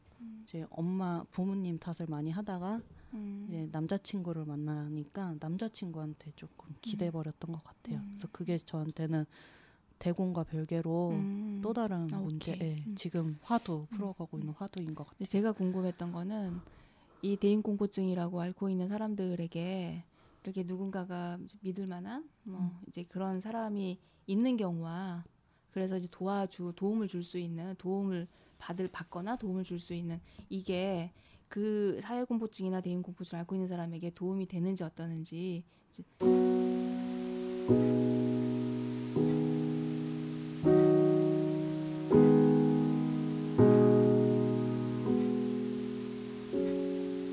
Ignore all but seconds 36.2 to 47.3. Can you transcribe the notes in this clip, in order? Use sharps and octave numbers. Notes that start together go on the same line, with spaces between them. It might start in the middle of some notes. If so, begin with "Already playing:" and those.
F#3 B3 F#4
B2 B3 D#4 G#4
D#3 B3 G#4
D#3 F#3 D#4 F#4
D#3 G#3 B3 G#4
B2 G#3 D#4 G#4
G#3 B3 F#4
F#3 C#4 G#4